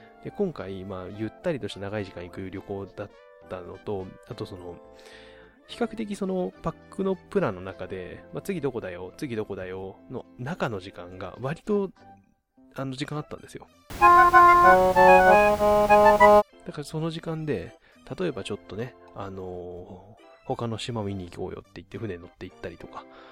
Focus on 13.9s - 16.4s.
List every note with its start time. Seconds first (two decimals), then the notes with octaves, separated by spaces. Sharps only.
14.01 F4 G#5
14.17 F#5
14.32 F4 F#5
14.48 F5
14.63 F#3 F#5
14.95 F#3 A5
15.07 G#5
15.18 F#5
15.26 G#3 G#5
15.58 G#3
15.89 G#3 G#5
16.05 A5
16.20 G#3 B5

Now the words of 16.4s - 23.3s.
だからその時間で、例えばちょっとね、あのー他の島見に行こうよって言って船に乗って行ったりとか、